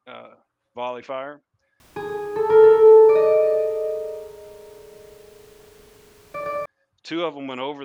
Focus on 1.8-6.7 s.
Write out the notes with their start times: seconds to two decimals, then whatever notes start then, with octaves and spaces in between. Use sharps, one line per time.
1.96 G#4
2.36 A4
2.50 A#4
2.64 A4
3.09 D5
3.15 D#5
6.34 D5
6.46 D5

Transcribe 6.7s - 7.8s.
Two of them went over